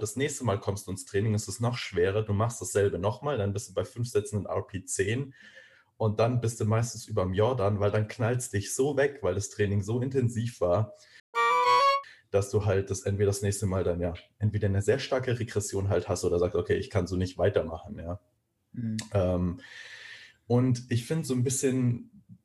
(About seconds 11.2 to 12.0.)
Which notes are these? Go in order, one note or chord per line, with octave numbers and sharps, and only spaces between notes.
A#4 D6
B4
B4 C#6
C#5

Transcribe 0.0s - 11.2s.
Das nächste Mal kommst du ins Training, ist es noch schwerer. Du machst dasselbe nochmal, dann bist du bei fünf Sätzen in RP10 und dann bist du meistens über dem Jordan, weil dann knallst dich so weg, weil das Training so intensiv war,